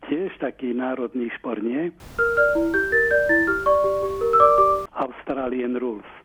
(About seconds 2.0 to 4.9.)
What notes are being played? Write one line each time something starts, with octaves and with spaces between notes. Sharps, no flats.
A#4 F6
D5 F6
E4
G4 G6
A#4 A6
D5 G6
E4 A6
G4 F6
D5 C#6
G4
G4
A#4
E6
D5 D6
G4 D6